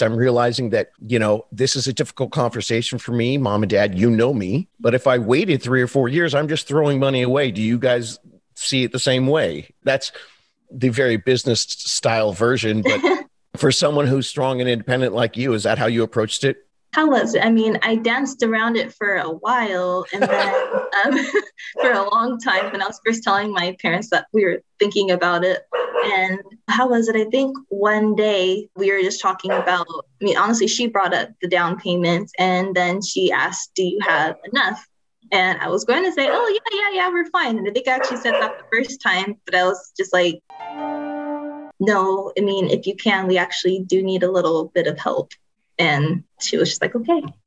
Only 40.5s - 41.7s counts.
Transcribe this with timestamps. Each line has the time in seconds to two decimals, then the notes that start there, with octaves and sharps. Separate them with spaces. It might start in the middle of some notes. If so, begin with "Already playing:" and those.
Already playing: G5 A#5
40.59 F5 A5
40.69 D4
40.78 D#5 G5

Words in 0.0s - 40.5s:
I'm realizing that, you know, this is a difficult conversation for me. Mom and dad, you know me. But if I waited three or four years, I'm just throwing money away. Do you guys see it the same way? That's the very business style version. But for someone who's strong and independent like you, is that how you approached it? How was it? I mean, I danced around it for a while and then um, for a long time when I was first telling my parents that we were thinking about it. And how was it? I think one day we were just talking about, I mean, honestly, she brought up the down payment and then she asked, Do you have enough? And I was going to say, Oh, yeah, yeah, yeah, we're fine. And I think I actually said that the first time, but I was just like,